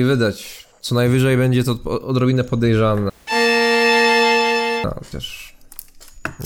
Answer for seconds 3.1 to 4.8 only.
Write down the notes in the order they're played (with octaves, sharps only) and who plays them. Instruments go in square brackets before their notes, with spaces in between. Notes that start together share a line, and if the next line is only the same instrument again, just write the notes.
[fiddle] A#3 A5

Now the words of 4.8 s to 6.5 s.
ale chociaż... Nie